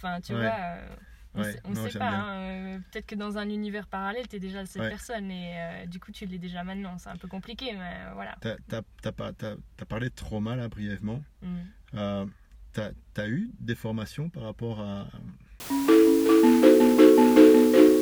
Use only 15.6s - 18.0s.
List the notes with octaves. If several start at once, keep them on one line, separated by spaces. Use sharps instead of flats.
C#4
E4 A4
C#4
E4 A4
B3
D#4 F#4 A4 C5
B3
D#4 F#4 A4 C5
B3
D#4 F#4 A4 C5
B3
D#4 F#4 A4 C5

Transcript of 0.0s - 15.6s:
Enfin, tu Ouais. vois, euh, Ouais, on non, sait pas. hein, euh, Peut-être que dans un univers parallèle, tu es déjà cette Ouais. personne et euh, du coup, tu l'es déjà maintenant. C'est un peu compliqué, mais euh, voilà. T'as- t'as parlé de trauma là brièvement. Mm. Euh, t'as, t'as eu des formations par rapport à,